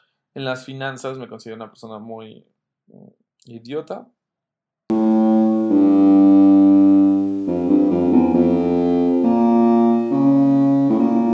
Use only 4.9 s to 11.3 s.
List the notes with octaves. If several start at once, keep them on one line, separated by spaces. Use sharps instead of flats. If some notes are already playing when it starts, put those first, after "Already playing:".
Already playing: A2
G2
F2
G2
F2
E2
F2
A#2
C#3
A2
A#2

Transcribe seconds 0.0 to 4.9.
En las finanzas me considero una persona muy idiota,